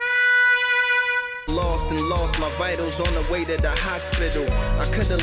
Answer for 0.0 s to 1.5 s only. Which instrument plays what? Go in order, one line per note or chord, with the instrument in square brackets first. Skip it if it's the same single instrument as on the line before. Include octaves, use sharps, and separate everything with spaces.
[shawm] B4